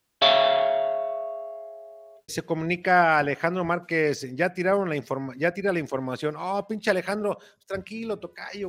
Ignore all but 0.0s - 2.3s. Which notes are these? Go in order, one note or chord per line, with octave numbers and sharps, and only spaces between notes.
G#4 C#5 E5 F5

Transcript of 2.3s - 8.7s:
se comunica Alejandro Márquez, ya tiraron la información, ya tira la información. Oh, pinche Alejandro, tranquilo, tocayo,